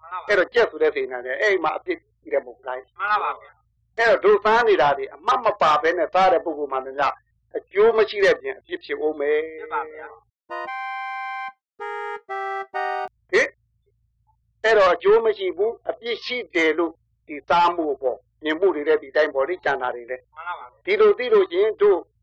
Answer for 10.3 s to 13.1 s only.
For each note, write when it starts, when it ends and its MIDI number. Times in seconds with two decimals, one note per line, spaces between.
10.50 10.65 65
10.50 10.65 71
10.50 10.65 75
10.50 10.65 82
10.67 11.48 79
10.67 11.48 84
11.80 12.16 68
11.80 12.16 70
12.29 12.61 67
12.29 12.61 76
12.74 13.05 67
12.74 13.05 75
12.74 13.05 78
12.74 13.05 82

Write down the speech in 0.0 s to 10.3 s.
လားပါအဲ့တော့ကြက်ဆိုတဲ့စေရနာလည်းအဲ့ဒီမှာအပြစ်ကြီးတယ်မဟုတ်လားမှန်လားပါအဲ့တော့ဒုစားနေတာဒီအမှတ်မပါဘဲနဲ့သားတဲ့ပုဂ္ဂိုလ်မှလည်းညအကျိုးမရှိတဲ့ပြင်အပြစ်ဖြစ်အောင်မယ်ဖြစ်ပါဗျာ